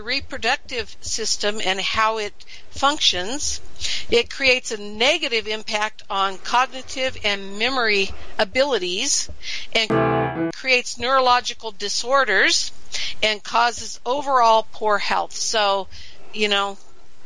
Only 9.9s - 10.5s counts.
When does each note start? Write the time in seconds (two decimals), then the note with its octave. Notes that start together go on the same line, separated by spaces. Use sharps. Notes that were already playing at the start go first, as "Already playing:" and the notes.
Already playing: D2 C3 E3 A3
10.35 E3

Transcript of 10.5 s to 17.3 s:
creates neurological disorders and causes overall poor health. So, you know,